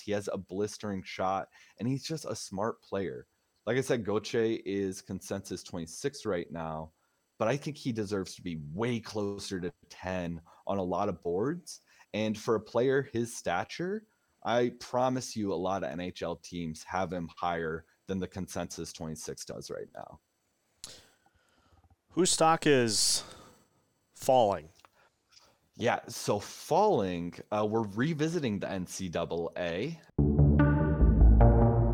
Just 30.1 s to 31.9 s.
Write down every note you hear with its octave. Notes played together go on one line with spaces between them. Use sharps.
D2
D2
D4
D#2
A1
A1
A#2
A#2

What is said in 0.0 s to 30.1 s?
He has a blistering shot, and he's just a smart player. Like I said, Gauthier is consensus 26 right now, but I think he deserves to be way closer to 10 on a lot of boards. And for a player his stature, I promise you a lot of NHL teams have him higher than the consensus 26 does right now. Whose stock is falling? Yeah, so falling, uh, we're revisiting the NCAA.